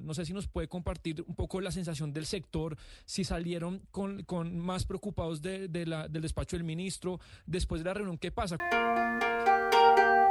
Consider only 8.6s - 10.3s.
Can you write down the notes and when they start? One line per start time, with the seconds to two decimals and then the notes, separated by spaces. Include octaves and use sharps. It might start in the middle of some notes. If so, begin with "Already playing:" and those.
Already playing: F4
8.72 A#3
8.96 F4
9.21 A#3
9.46 G4
9.72 A#3 A#4
9.97 G4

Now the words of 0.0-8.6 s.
No sé si nos puede compartir un poco la sensación del sector, si salieron con, con más preocupados del despacho del ministro después de la reunión, ¿qué pasa?